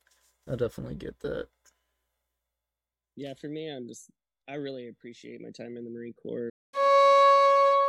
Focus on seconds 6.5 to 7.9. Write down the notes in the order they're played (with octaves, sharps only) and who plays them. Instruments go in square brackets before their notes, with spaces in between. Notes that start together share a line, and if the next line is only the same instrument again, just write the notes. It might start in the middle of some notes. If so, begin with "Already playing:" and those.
[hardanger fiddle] C#5